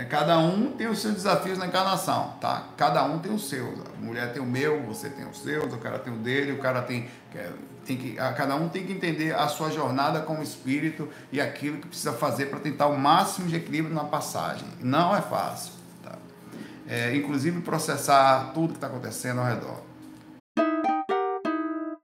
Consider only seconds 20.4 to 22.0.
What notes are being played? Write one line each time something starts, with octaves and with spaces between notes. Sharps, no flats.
D#4 E4 E5
D#4 G5
G4 A#4 F#5
D#4 E4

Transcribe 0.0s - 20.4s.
Cada um tem os seus desafios na encarnação, tá? Cada um tem os seus. A mulher tem o meu, você tem os seus, o cara tem o dele, o cara tem, tem que, cada um tem que entender a sua jornada como espírito e aquilo que precisa fazer para tentar o máximo de equilíbrio na passagem. Não é fácil, tá? É, inclusive processar tudo que está acontecendo ao redor.